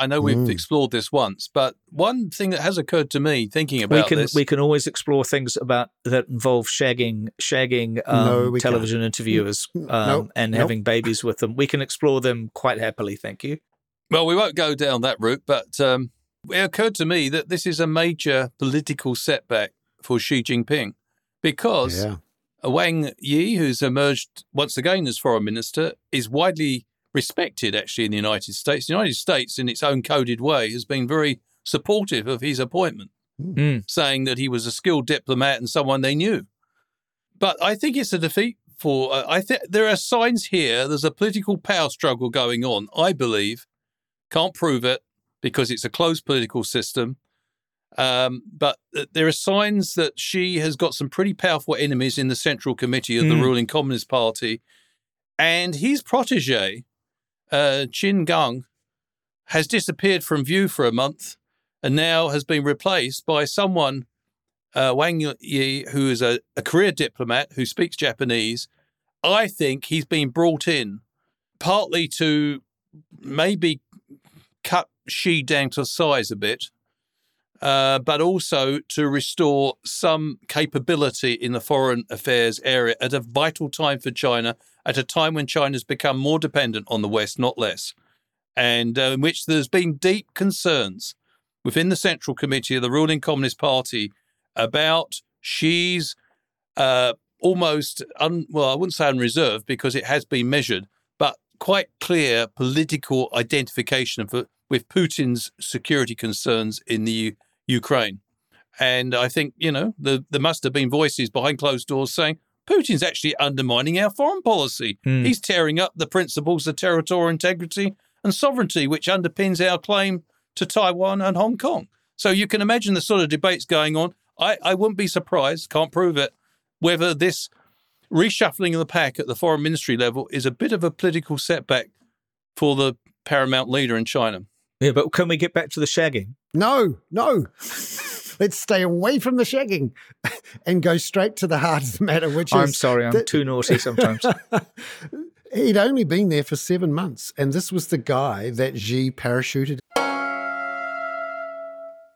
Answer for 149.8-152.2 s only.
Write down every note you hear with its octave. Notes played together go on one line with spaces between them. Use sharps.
F#3 C#4 E5 F5